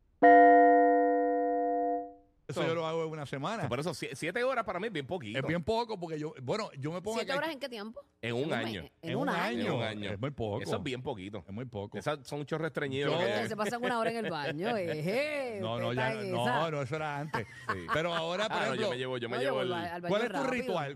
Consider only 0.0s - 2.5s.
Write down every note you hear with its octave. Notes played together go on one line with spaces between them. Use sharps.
D4 B4 F5 A#6